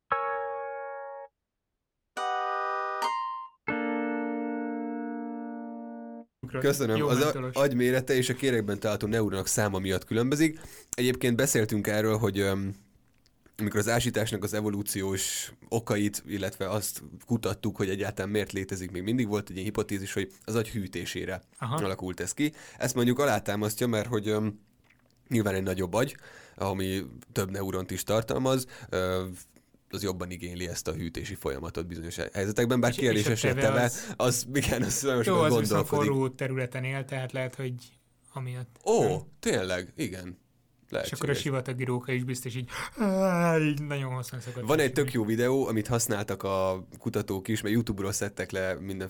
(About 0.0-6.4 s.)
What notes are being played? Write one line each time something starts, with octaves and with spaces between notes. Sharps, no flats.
A#4 C#5 G#5 C#6 E6
G4 B4 D#5 F#5
A#5 C6
A#3 D4 A4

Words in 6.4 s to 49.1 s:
Köszönöm. Jó az agymérete és a kérekben található neuronok száma miatt különbözik. Egyébként beszéltünk erről, hogy um, amikor az ásításnak az evolúciós okait, illetve azt kutattuk, hogy egyáltalán miért létezik, még mindig volt egy ilyen hipotézis, hogy az agy hűtésére Aha. alakult ez ki. Ezt mondjuk alátámasztja, mert hogy um, nyilván egy nagyobb agy, ami több neuront is tartalmaz, az jobban igényli ezt a hűtési folyamatot bizonyos helyzetekben, bár kérdéses teve, az, az, igen, az nagyon Jó, az viszont forró területen él, tehát lehet, hogy amiatt. Ó, nem? tényleg, igen. Lehetséges. És akkor a sivatagi róka is biztos így, így nagyon hosszan szokott. Van egy tök jó videó, amit használtak a kutatók is, mert YouTube-ról szedtek le minden,